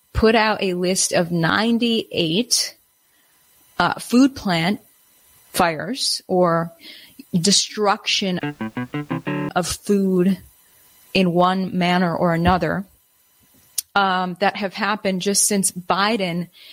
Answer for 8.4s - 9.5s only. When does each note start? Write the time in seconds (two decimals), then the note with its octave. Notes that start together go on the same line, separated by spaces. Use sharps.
8.43 D3
8.61 A2
8.77 B2
8.94 D3
9.11 C3 E3
9.27 D3 F#3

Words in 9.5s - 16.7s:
of food in one manner or another um, that have happened just since Biden